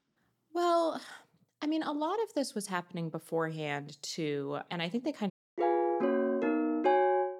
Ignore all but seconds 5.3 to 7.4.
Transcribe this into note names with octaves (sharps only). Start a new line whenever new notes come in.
F4 G#4 B4 F5 G#5
A#3 C#4 F#4 C#5
B3 D#4 A#4
F#4 C#5 G#5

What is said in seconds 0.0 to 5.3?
Well, I mean, a lot of this was happening beforehand too, and I think they kind